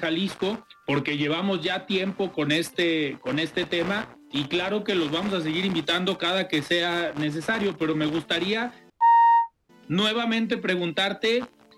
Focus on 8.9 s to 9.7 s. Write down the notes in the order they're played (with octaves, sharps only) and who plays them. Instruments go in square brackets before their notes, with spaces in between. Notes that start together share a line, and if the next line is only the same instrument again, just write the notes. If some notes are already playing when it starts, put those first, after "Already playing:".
[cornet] A#5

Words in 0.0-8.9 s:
Jalisco, porque llevamos ya tiempo con este, con este tema y claro que los vamos a seguir invitando cada que sea necesario, pero me gustaría